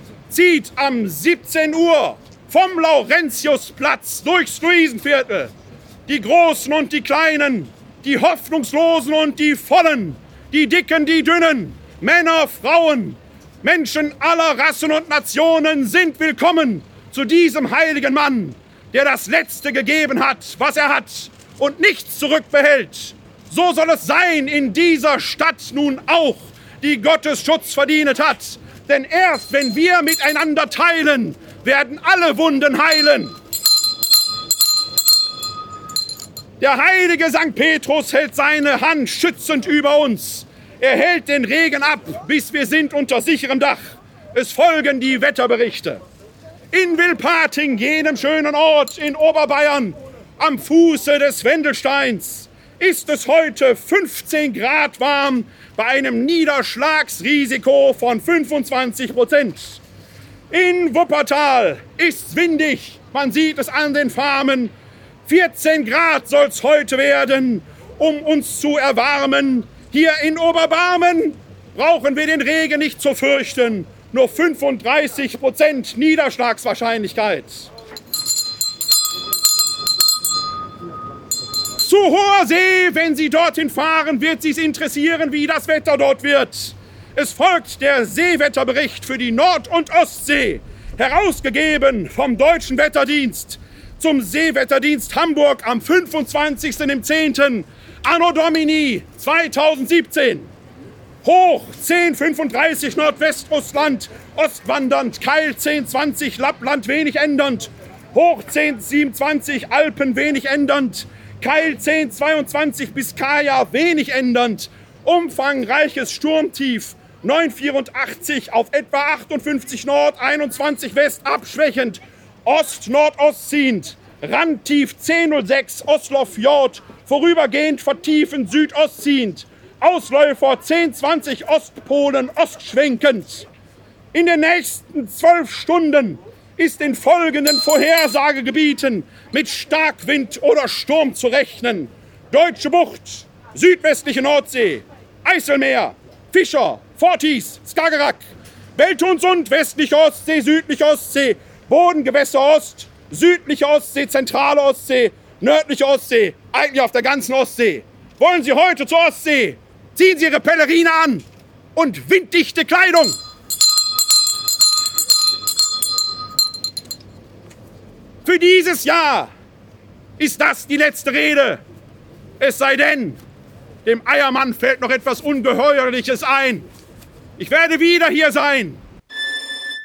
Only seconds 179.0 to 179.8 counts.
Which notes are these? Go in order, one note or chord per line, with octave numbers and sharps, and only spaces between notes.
A6